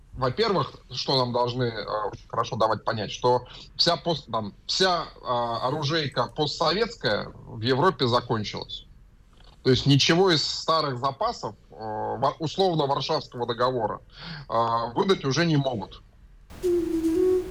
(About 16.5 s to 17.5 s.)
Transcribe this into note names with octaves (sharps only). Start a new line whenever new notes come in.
F#4
F4
E4
E4
E4
F#4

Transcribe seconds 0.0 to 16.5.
во-первых, что нам должны э, хорошо давать понять, что вся, пост, там, вся э, оружейка постсоветская в Европе закончилась. То есть ничего из старых запасов э, условно Варшавского договора э, выдать уже не могут.